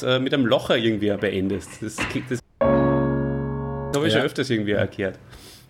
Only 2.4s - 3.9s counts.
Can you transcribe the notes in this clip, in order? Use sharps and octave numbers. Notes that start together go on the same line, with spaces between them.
C#2 C#3 A#3 C#5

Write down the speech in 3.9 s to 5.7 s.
habe ich Ja. schon öfters irgendwie erklärt.